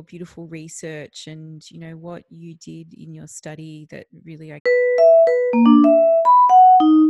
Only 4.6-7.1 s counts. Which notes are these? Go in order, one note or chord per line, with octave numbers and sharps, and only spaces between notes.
B4
E5
B4
A#3
D4
E5
B5
F#5
D#4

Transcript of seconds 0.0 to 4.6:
beautiful research and, you know, what you did in your study that really, I